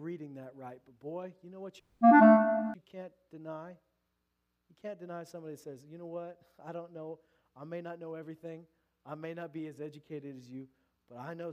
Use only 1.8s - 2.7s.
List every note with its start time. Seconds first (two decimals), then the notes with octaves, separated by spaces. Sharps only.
2.03 A#3
2.12 D4
2.21 A3